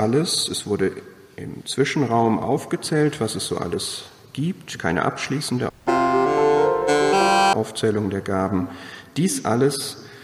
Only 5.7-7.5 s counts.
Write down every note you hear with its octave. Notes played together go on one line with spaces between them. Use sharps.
C3 F4
G4
D3
A4
A#4
C5
C5
D3
G4
G3
F4